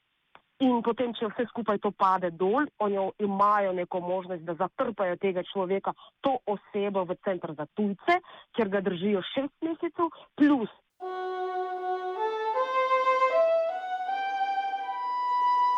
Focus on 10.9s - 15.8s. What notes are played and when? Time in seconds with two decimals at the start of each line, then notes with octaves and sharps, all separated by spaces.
11.03 F#4
11.79 F#4
12.18 A4
12.56 C5
13.33 E5
13.71 F#5
14.10 G5
14.86 B5